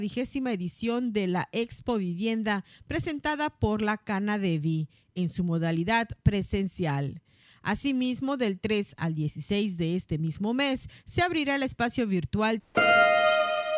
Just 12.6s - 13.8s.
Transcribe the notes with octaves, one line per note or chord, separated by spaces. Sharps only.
D#5 F5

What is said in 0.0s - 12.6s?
vigésima edición de la Expo Vivienda presentada por la Canadevi en su modalidad presencial. Asimismo, del 3 al 16 de este mismo mes se abrirá el espacio virtual